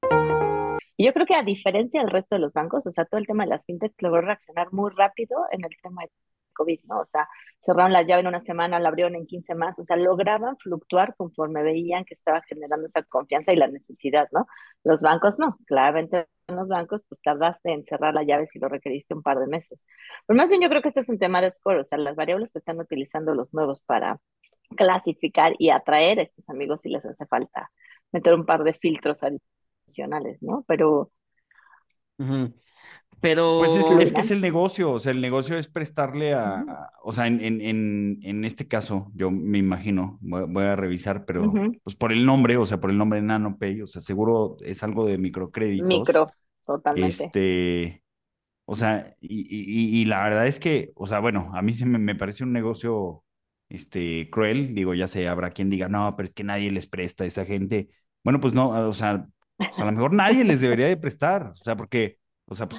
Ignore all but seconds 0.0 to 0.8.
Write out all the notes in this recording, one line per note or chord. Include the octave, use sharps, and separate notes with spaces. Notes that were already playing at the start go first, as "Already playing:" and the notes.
C5
D#2 A#4
A#4
G#4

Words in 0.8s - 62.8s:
Y yo creo que a diferencia del resto de los bancos, o sea, todo el tema de las fintech logró reaccionar muy rápido en el tema de COVID, ¿no? O sea, cerraron la llave en una semana, la abrieron en 15 más, o sea, lograban fluctuar conforme veían que estaba generando esa confianza y la necesidad, ¿no? Los bancos no, claramente en los bancos, pues tardaste en cerrar la llave si lo requeriste un par de meses. Pero más bien yo creo que este es un tema de score, o sea, las variables que están utilizando los nuevos para clasificar y atraer a estos amigos si les hace falta meter un par de filtros adicionales, ¿no? Pero... Pero pues es, que es el negocio, o sea, el negocio es prestarle a, o sea, en, en, en, este caso, yo me imagino, voy, a revisar, pero pues por el nombre, o sea, por el nombre NanoPay, o sea, seguro es algo de microcrédito. Micro, totalmente. Este, o sea, y, y, la verdad es que, o sea, bueno, a mí se me, me parece un negocio, este, cruel, digo, ya sé, habrá quien diga, no, pero es que nadie les presta a esa gente. Bueno, pues no, o sea, pues a lo mejor nadie les debería de prestar, o sea, porque o sea, pues